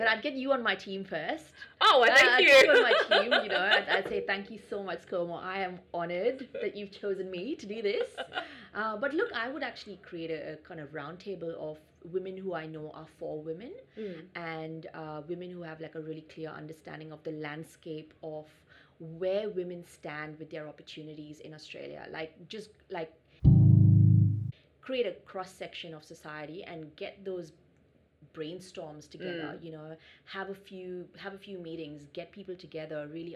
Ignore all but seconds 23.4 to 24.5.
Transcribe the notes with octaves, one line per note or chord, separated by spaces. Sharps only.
G#2 C3 D#3 F#3